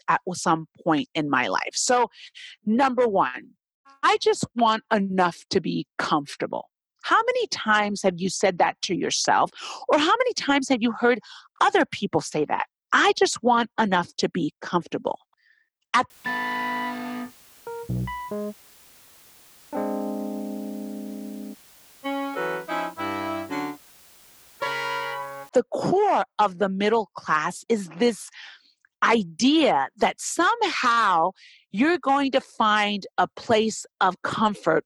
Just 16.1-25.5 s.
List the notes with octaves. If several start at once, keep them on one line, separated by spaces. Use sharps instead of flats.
B3 A4 B5 A6
A#4
B1
B5
G#3
G#3 C4 D4
C#4
E3 F#3 C#4 F#4 A4 B4
F3 C#4 D#4 E4
G2 E4
D3 F#3 C#4
C#3 A#4 C#5 B5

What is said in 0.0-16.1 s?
at some point in my life. So number one, I just want enough to be comfortable. How many times have you said that to yourself? Or how many times have you heard other people say that? I just want enough to be comfortable. At